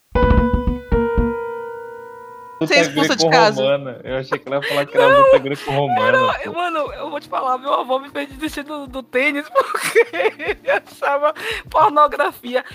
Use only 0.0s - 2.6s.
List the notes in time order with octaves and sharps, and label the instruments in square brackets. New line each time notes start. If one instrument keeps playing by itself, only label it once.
[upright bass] B3 [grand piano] B4
[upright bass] A#3
G#3
A#3
B3
B3
[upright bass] A#3 [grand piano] A#4
[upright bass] A#3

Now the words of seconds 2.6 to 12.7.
luta ser expulsa de casa. greco-romana. Eu achei que ela ia falar que era luta greco-romana. Não, mano, eu vou te falar, meu avô me fez desistir do, do tênis porque ele achava pornografia.